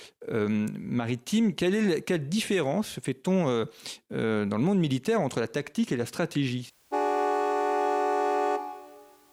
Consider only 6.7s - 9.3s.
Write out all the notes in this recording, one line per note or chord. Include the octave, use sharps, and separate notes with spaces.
D4 F#4 G#4